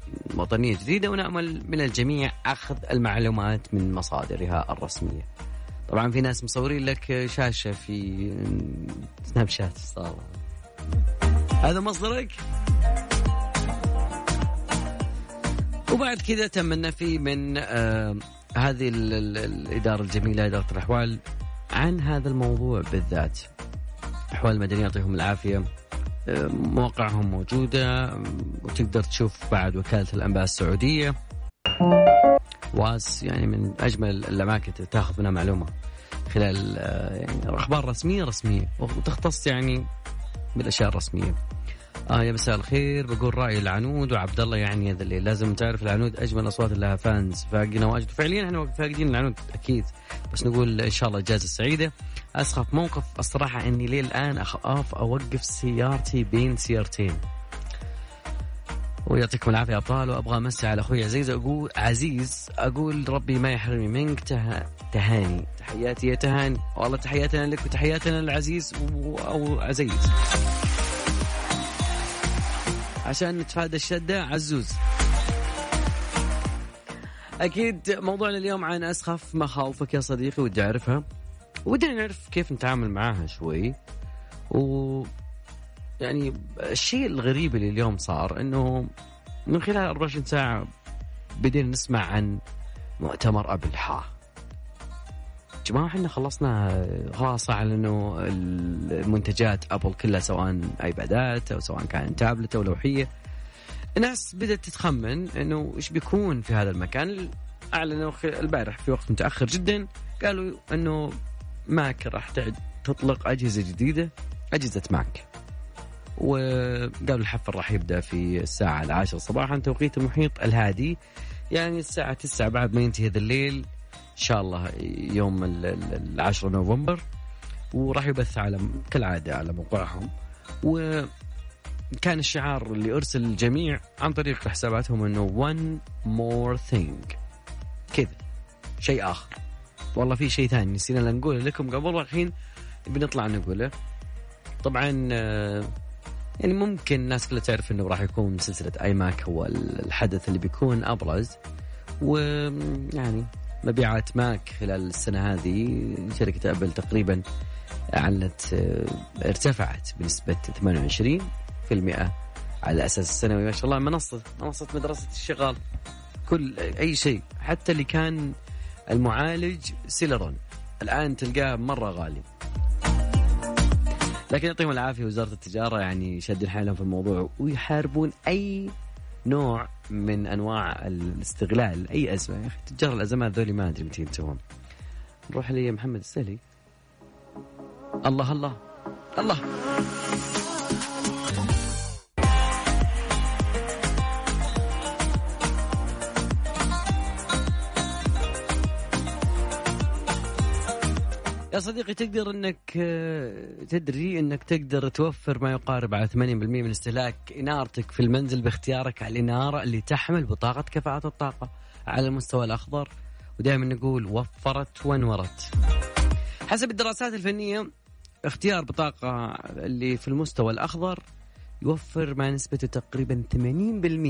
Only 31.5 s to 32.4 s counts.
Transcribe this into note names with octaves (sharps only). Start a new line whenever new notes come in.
F7
F3
D5
F5
C#4